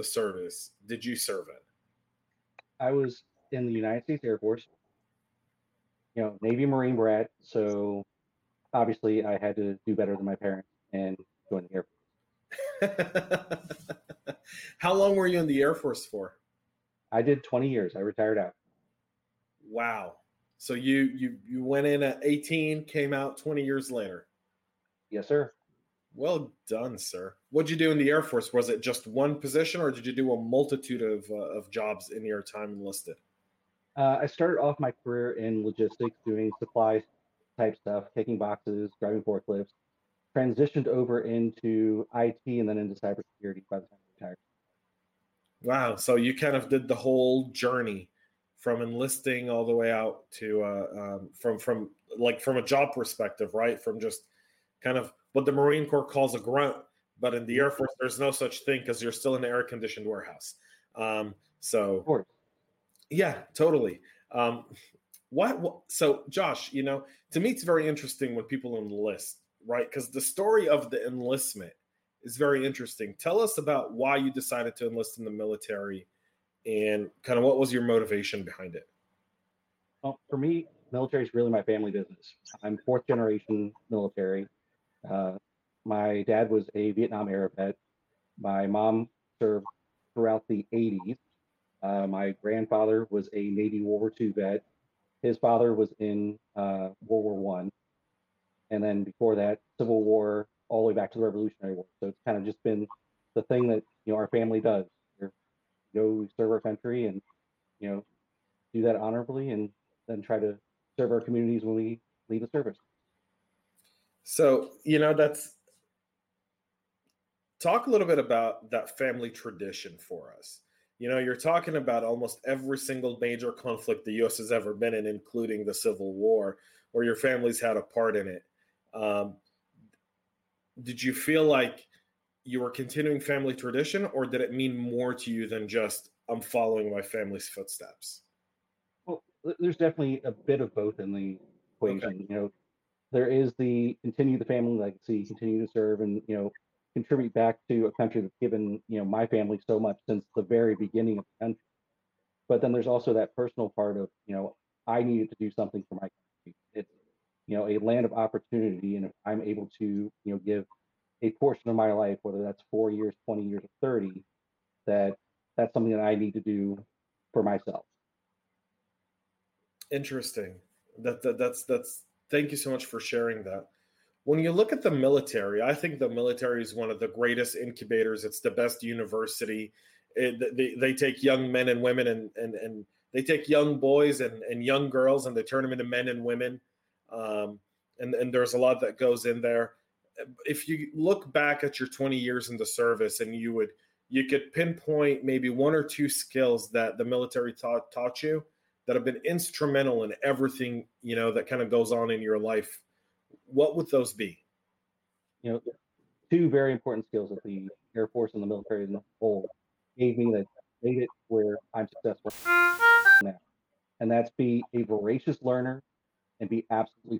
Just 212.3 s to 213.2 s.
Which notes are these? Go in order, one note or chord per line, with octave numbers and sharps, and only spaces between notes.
F4
A#4
G5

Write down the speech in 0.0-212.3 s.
service did you serve in? I was in the United States Air Force, you know, Navy Marine brat. So obviously I had to do better than my parents and join the Air Force. How long were you in the Air Force for? I did 20 years. I retired out. Wow. So you you you went in at 18, came out 20 years later. Yes, sir. Well done, sir. What'd you do in the Air Force? Was it just one position, or did you do a multitude of uh, of jobs in your time enlisted? Uh, I started off my career in logistics, doing supply type stuff, taking boxes, driving forklifts. Transitioned over into IT and then into cybersecurity by the time I retired. Wow! So you kind of did the whole journey from enlisting all the way out to uh, um, from from like from a job perspective, right? From just kind of what the Marine Corps calls a grunt, but in the Air Force, there's no such thing because you're still in an air conditioned warehouse. Um, so, yeah, totally. Um, what, what, So, Josh, you know, to me, it's very interesting when people enlist, right? Because the story of the enlistment is very interesting. Tell us about why you decided to enlist in the military and kind of what was your motivation behind it. Well, for me, military is really my family business. I'm fourth generation military. Uh, my dad was a Vietnam era vet. My mom served throughout the 80s. Uh, my grandfather was a Navy World War II vet. His father was in uh, World War One, and then before that, Civil War, all the way back to the Revolutionary War. So it's kind of just been the thing that you know our family does. Go serve our country and you know do that honorably, and then try to serve our communities when we leave the service. So, you know, that's talk a little bit about that family tradition for us. You know, you're talking about almost every single major conflict the U.S. has ever been in, including the Civil War, where your family's had a part in it. Um, did you feel like you were continuing family tradition, or did it mean more to you than just I'm following my family's footsteps? Well, there's definitely a bit of both in the equation. Okay. You know, there is the continue the family legacy, continue to serve, and you know, contribute back to a country that's given you know my family so much since the very beginning of the country. But then there's also that personal part of you know I needed to do something for my country. It's you know a land of opportunity, and if I'm able to you know give a portion of my life, whether that's four years, twenty years, or thirty, that that's something that I need to do for myself. Interesting. That, that that's that's. Thank you so much for sharing that when you look at the military, I think the military is one of the greatest incubators. It's the best university. It, they, they take young men and women and, and, and they take young boys and, and young girls and they turn them into men and women. Um, and, and there's a lot that goes in there. If you look back at your 20 years in the service and you would, you could pinpoint maybe one or two skills that the military taught, taught you that have been instrumental in everything, you know, that kind of goes on in your life what would those be? You know, two very important skills that the Air Force and the military as a whole gave me that made it where I'm successful